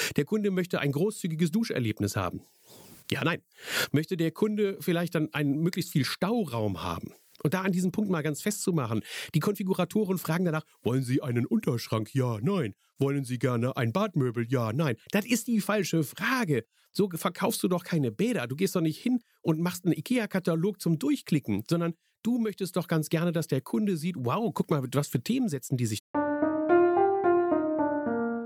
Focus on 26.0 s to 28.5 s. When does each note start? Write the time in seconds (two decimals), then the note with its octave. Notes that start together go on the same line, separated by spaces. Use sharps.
26.14 D4
26.42 D#4
26.69 F4
26.96 G4
27.24 F4
27.51 D#4
27.79 D4
28.06 A#3